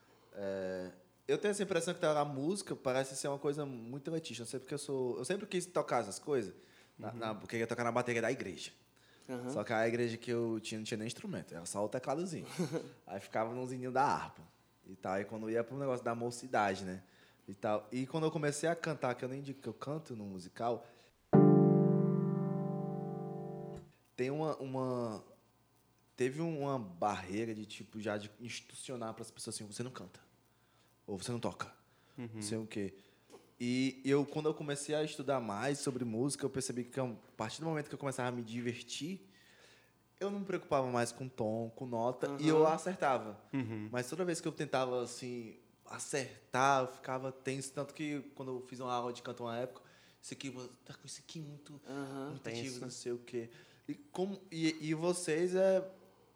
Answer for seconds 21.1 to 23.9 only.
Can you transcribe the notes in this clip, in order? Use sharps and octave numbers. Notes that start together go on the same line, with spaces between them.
D3 F3 G3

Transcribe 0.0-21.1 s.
é, eu tenho essa impressão que a música parece ser uma coisa muito elitista. Não sei porque eu sou. Eu sempre quis tocar essas coisas, na, na, porque eu ia tocar na bateria da igreja. Aham. Só que a igreja que eu tinha não tinha nem instrumento, era só o tecladozinho. Aí ficava no zininho da harpa e tal. Aí quando ia pro negócio da mocidade, né? E tal. E quando eu comecei a cantar, que eu nem digo que eu canto no musical,